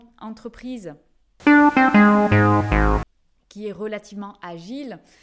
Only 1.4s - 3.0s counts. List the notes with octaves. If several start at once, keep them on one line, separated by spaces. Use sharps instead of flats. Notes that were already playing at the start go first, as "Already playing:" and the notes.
D4
C4
G#3
G#2
G#1